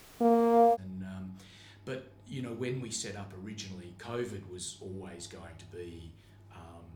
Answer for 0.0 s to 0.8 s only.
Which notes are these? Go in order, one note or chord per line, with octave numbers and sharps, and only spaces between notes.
A#3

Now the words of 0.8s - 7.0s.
And um, but you know when we set up originally, COVID was always going to be.